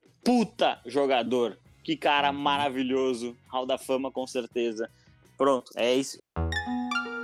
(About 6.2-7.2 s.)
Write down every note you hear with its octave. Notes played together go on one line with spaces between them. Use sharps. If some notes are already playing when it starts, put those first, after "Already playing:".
E2
G#5 A6 A#6
B3
D6 F6
A#4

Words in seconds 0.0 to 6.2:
puta jogador. Que cara uhum. maravilhoso. Hall da Fama, com certeza. Pronto, é isso.